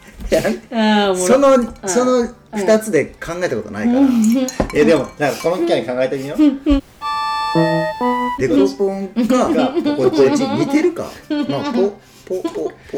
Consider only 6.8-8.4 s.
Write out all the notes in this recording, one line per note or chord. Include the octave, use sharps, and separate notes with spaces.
A5 D6
E3 D#5
B3 B5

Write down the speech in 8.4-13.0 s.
デコポンかポコチン似てるか？まあポポポポ。